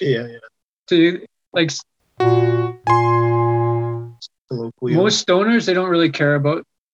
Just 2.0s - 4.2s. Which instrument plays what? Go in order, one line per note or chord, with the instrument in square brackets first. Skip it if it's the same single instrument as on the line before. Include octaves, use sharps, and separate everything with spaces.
[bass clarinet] A#2 [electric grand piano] F#4
[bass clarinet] A#2 [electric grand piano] G#5 C6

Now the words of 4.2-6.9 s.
Colloquial. most stoners, they don't really care about